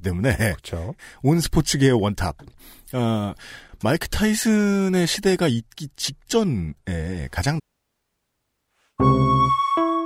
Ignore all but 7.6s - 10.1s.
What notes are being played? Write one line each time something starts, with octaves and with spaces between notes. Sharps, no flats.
C#2 C3 C#6
E4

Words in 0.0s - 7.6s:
때문에 그렇죠. 온 스포츠계의 원탑. 아, 마이크 타이슨의 시대가 있기 직전에 가장